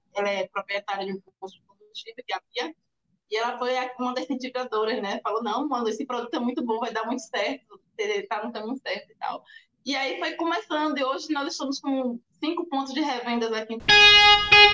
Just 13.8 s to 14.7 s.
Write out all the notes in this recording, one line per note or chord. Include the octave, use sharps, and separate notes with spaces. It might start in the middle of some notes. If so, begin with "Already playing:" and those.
G#4
G#4